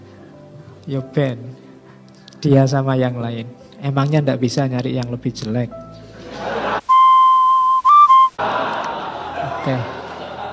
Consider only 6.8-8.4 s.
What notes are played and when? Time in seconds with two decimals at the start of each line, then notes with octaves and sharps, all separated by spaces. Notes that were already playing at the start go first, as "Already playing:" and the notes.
6.89 C6
7.84 C6
7.89 D6
8.08 C6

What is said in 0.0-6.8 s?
Yo Ben, dia sama yang lain. Emangnya tidak bisa nyari yang lebih jelek?